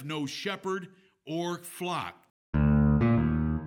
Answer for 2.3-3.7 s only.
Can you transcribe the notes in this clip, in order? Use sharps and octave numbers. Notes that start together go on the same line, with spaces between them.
D2
A#2
D#2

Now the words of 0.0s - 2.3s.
no shepherd or flock